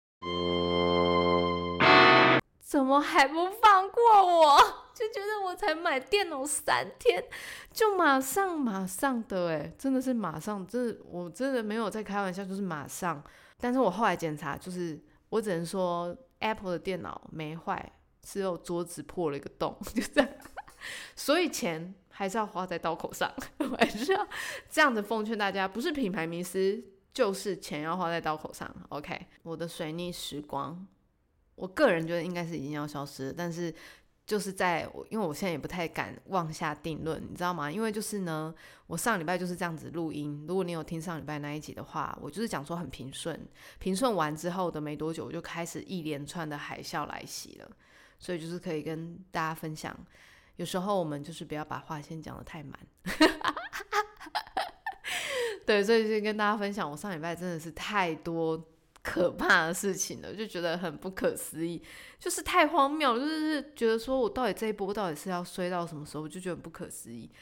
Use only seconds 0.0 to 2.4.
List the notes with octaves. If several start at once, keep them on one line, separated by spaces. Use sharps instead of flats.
F2 C6
C3 D#3 D4 E4 F#4